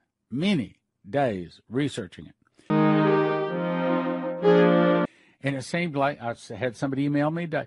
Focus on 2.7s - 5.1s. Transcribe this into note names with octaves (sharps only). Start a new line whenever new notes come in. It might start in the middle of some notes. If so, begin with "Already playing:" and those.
Already playing: D#3 G#3 D#4
G4
F3 C4 D#4
F3 A#3 D4 G#4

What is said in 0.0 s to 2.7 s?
many days researching it.